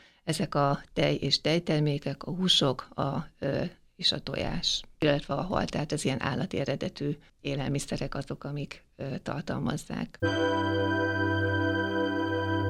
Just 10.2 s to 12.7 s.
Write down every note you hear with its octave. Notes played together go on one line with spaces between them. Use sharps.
G2 E4 B4 G6